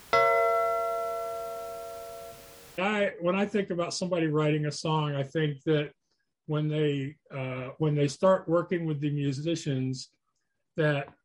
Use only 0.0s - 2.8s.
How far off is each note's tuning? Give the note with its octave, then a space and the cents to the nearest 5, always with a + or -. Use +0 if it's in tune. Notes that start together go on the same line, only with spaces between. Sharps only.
A#4 -5 C#5 -10 E5 +40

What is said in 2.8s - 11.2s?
i when i think about somebody writing a song i think that when they uh, when they start working with the musicians that